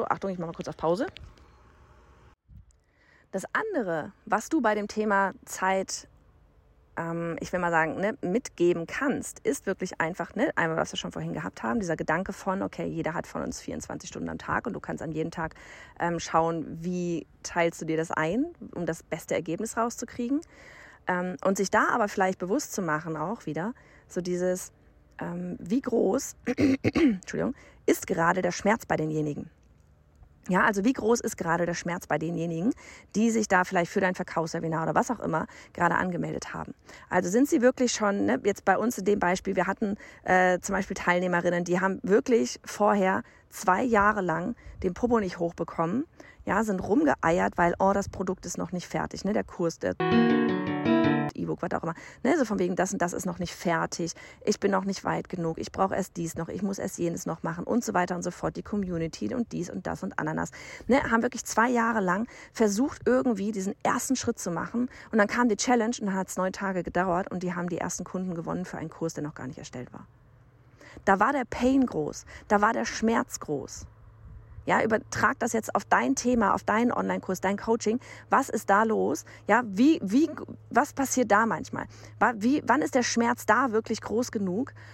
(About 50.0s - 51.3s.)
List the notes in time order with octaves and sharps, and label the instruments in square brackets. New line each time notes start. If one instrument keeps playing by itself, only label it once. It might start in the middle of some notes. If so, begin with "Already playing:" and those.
Already playing: [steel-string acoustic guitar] E3 [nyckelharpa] F#4
[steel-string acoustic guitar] A#3
D3
F#3
D3
[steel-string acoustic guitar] A#3 [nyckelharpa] E4
[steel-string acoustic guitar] D3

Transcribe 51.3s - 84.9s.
E-Book, was auch immer, ne, so von wegen, das und das ist noch nicht fertig, ich bin noch nicht weit genug, ich brauche erst dies noch, ich muss erst jenes noch machen und so weiter und so fort, die Community und dies und das und Ananas, ne, haben wirklich zwei Jahre lang versucht, irgendwie diesen ersten Schritt zu machen. Und dann kam die Challenge und dann hat es neun Tage gedauert und die haben die ersten Kunden gewonnen für einen Kurs, der noch gar nicht erstellt war. Da war der Pain groß, da war der Schmerz groß. Ja, übertrag das jetzt auf dein Thema, auf deinen Online-Kurs, dein Coaching. Was ist da los? Ja, wie, wie, was passiert da manchmal? Wie, wann ist der Schmerz da wirklich groß genug,